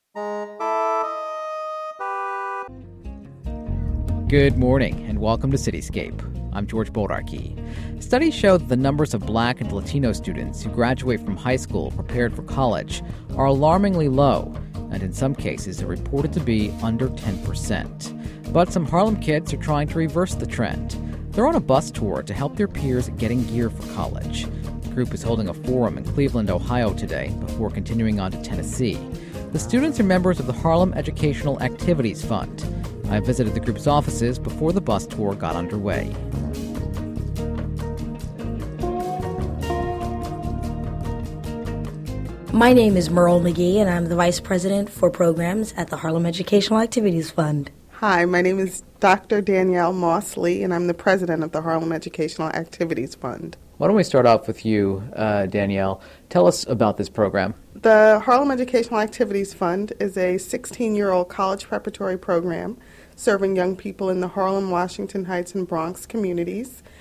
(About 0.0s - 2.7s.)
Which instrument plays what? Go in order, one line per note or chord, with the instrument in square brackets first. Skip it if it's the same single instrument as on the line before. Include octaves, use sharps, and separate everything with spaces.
[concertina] G#3 A#5
E4 A4 E5 D6
D#5
G4 B4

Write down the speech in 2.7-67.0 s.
Good morning and welcome to Cityscape. I'm George Bodarky. Studies show that the numbers of black and Latino students who graduate from high school prepared for college are alarmingly low and in some cases are reported to be under 10%. But some Harlem kids are trying to reverse the trend. They're on a bus tour to help their peers getting gear for college. The group is holding a forum in Cleveland, Ohio today before continuing on to Tennessee. The students are members of the Harlem Educational Activities Fund. I visited the group's offices before the bus tour got underway. My name is Merle McGee, and I'm the Vice President for Programs at the Harlem Educational Activities Fund. Hi, my name is Dr. Danielle Moss Lee, and I'm the President of the Harlem Educational Activities Fund. Why don't we start off with you, uh, Danielle? Tell us about this program. The Harlem Educational Activities Fund is a 16 year old college preparatory program serving young people in the Harlem, Washington Heights, and Bronx communities.